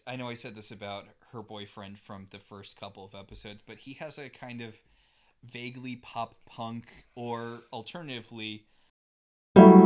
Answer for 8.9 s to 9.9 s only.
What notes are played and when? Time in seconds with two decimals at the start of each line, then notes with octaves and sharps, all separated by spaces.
9.56 F#3 G3 A3 E4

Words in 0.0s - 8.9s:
I know I said this about her boyfriend from the first couple of episodes, but he has a kind of vaguely pop punk, or alternatively,